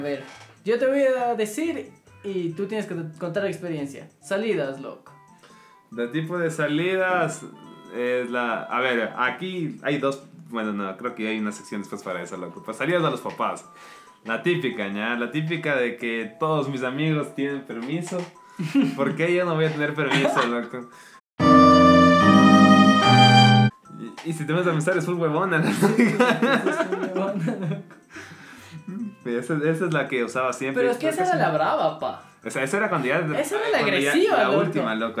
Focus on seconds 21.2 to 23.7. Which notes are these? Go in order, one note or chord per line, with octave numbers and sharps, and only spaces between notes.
F2 D#3 B3 D5
G#2 D#3 G3 C4 D#5
B2 G#3 D4 G4 G5